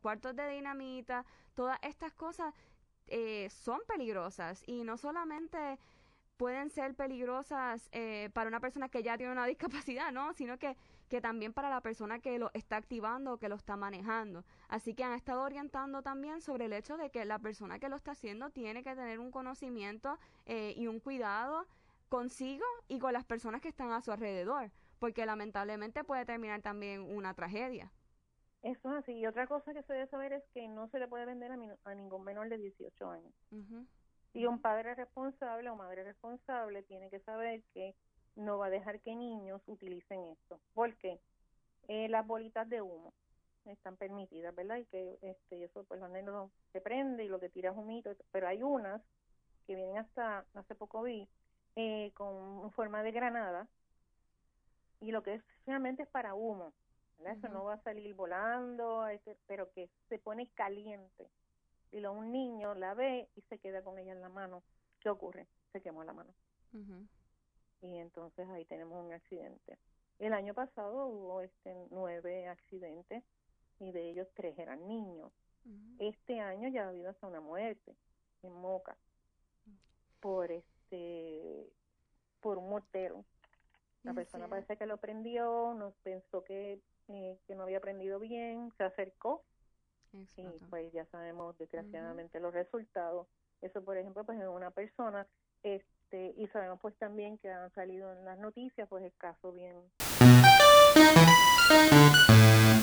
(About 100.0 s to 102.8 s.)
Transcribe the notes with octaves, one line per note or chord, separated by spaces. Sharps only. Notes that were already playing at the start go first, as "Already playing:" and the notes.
B2
G5
D5
D#4
E3
B5
F6
D#4
D3
F#6
A2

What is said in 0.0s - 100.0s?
cuartos de dinamita, todas estas cosas eh, son peligrosas. Y no solamente pueden ser peligrosas eh, para una persona que ya tiene una discapacidad, ¿no? Sino que, que también para la persona que lo está activando o que lo está manejando. Así que han estado orientando también sobre el hecho de que la persona que lo está haciendo tiene que tener un conocimiento eh, y un cuidado consigo y con las personas que están a su alrededor, porque lamentablemente puede terminar también una tragedia. Eso es así. Y otra cosa que se debe saber es que no se le puede vender a, ningún menor de 18 años. Y un padre responsable o madre responsable tiene que saber que no va a dejar que niños utilicen esto. Porque eh, las bolitas de humo están permitidas, ¿verdad? Y que este, eso pues lo menos se prende y lo que tira es humito, pero hay unas que vienen hasta, hace poco vi, eh, con forma de granada y lo que es realmente es para humo, ¿verdad? Eso no va a salir volando, este, pero que se pone caliente y lo, un niño la ve y se queda con ella en la mano. ¿Qué ocurre? Se quemó la mano. Y entonces ahí tenemos un accidente. El año pasado hubo este nueve accidentes y de ellos tres eran niños. Este año ya ha habido hasta una muerte en Moca por este por un mortero. La persona parece que lo prendió, nos pensó que, eh, que no había prendido bien, se acercó y pues ya sabemos desgraciadamente los resultados. Eso, por ejemplo, pues en una persona, este, y sabemos pues también que han salido en las noticias, pues el caso bien